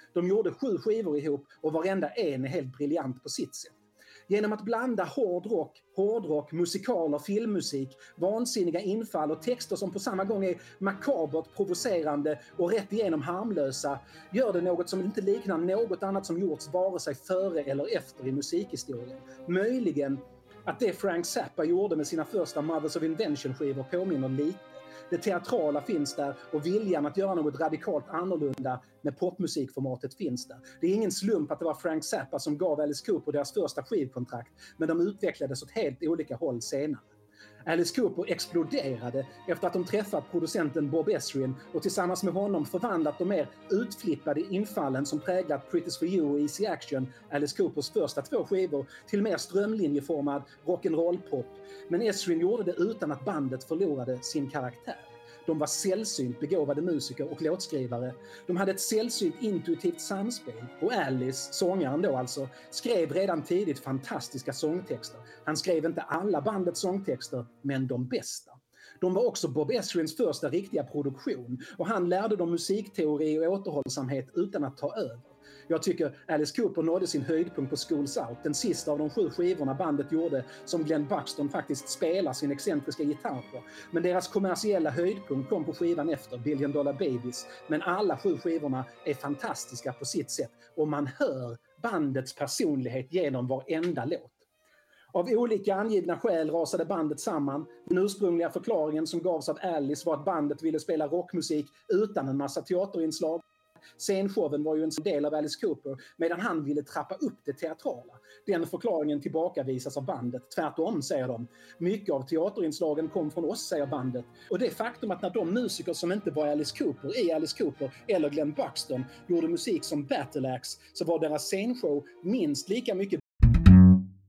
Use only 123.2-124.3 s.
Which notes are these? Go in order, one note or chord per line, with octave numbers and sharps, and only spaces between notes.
A#2
E3
F#2